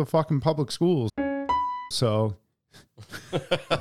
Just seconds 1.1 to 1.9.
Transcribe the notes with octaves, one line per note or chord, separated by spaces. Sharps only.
C#4
B5